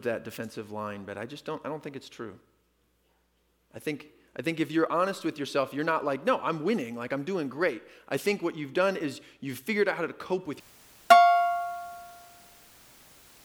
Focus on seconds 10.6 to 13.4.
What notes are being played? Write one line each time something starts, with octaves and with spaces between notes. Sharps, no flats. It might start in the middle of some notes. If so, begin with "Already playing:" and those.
F5 C#6